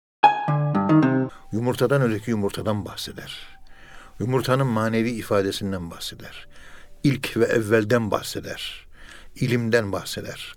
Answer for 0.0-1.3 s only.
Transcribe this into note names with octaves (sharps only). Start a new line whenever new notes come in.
G#5
D3
G2
D#3
C3